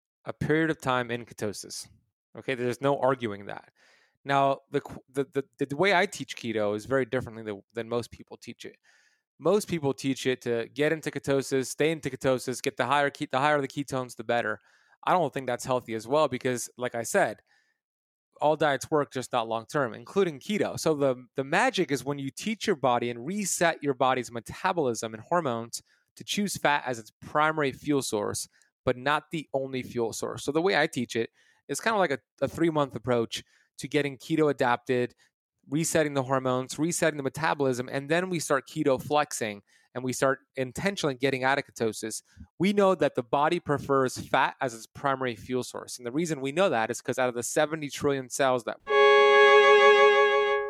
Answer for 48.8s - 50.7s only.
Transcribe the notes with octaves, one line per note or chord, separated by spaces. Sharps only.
G#4 C#5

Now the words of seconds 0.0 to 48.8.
a period of time in ketosis. Okay, there's no arguing that. Now, the the the, the way I teach keto is very differently than, than most people teach it. Most people teach it to get into ketosis, stay into ketosis, get the higher the higher the ketones, the better. I don't think that's healthy as well because, like I said, all diets work, just not long term, including keto. So the the magic is when you teach your body and reset your body's metabolism and hormones to choose fat as its primary fuel source, but not the only fuel source. So the way I teach it is kind of like a, a three month approach to getting keto adapted, resetting the hormones, resetting the metabolism, and then we start keto flexing and we start intentionally getting out of ketosis. We know that the body prefers fat as its primary fuel source. And the reason we know that is because out of the 70 trillion cells that